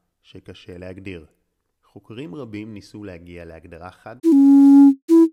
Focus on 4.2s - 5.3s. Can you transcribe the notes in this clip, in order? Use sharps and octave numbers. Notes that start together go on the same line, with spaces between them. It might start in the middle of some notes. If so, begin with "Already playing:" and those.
E4
C#4
E4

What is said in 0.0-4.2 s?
שקשה להגדיר. חוקרים רבים ניסו להגיע להגדרה חד